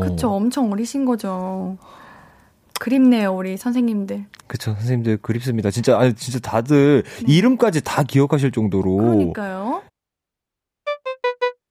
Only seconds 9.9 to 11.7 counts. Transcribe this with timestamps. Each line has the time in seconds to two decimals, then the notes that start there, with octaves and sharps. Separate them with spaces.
10.87 D5
11.06 C5
11.24 B4
11.42 B4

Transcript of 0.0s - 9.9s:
그쵸. 엄청 어리신 거죠. 그립네요, 우리 선생님들. 그쵸. 선생님들 그립습니다. 진짜 아니 진짜 다들 이름까지 다 기억하실 정도로 네. 그러니까요.